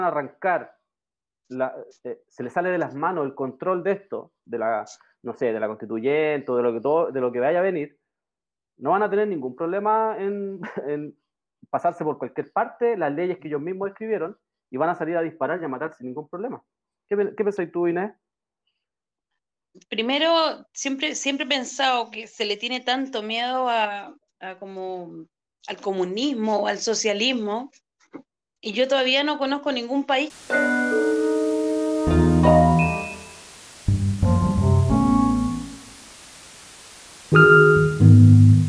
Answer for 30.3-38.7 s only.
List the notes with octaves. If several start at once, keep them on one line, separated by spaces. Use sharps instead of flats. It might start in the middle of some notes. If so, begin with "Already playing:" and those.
B3 D4 C#5 D#5 A5 F#6 C7
D#4 A4
E2 F3 F4
F#4 D#5 F5 A#5 B5
G3 A3 D#7 E7
G2
F#2 F3 G#3 A#3
D2 G3
F#2 C3
A1 A3 B3 C#4
D#3 F#4 G#4 D#6 F6
G#2 D#3 B3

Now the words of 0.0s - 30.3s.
a arrancar, eh, se les sale de las manos el control de esto, de la, no sé, de la constituyente de lo que, de lo que vaya a venir, no van a tener ningún problema en, pasarse por cualquier parte las leyes que ellos mismos escribieron y van a salir a disparar y a matar sin ningún problema. ¿Qué, qué pensáis tú, Inés? Primero, siempre, siempre he pensado que se le tiene tanto miedo a, a como al comunismo o al socialismo, y yo todavía no conozco ningún país